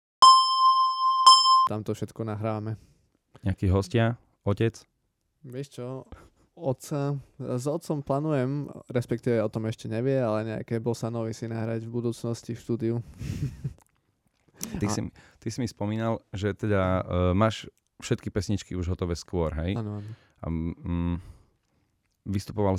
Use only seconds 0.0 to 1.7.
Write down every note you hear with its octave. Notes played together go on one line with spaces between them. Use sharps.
C6
C6